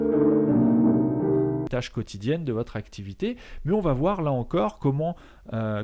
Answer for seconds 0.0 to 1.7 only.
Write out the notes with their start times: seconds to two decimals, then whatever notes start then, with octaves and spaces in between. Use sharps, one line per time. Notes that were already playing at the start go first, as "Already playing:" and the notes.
Already playing: D2 D3 A3 A#4
0.12 D2 D3 A3 D#4
0.30 D4
0.48 C2 A#2 F#3 D4
0.66 D#4
0.84 C2 A#2 F#3 D#4
1.20 C2 C3 D#3 G4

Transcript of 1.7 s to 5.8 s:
tâches quotidiennes de votre activité. Mais on va voir là encore comment, euh,